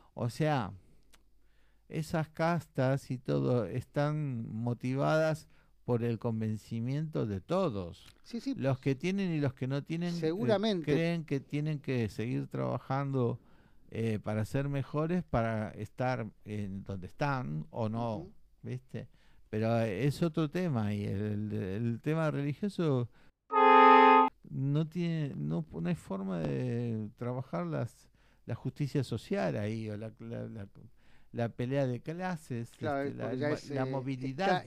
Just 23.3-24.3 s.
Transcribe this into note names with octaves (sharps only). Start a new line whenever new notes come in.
C4 G#4 A4 A5 D#6